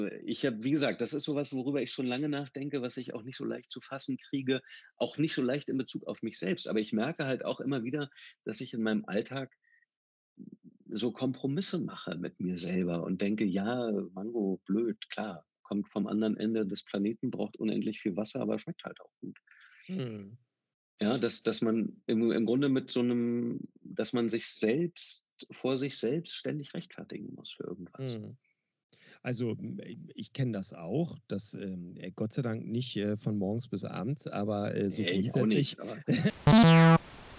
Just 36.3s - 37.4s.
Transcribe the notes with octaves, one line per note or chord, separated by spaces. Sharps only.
D3
A3
A#3
E3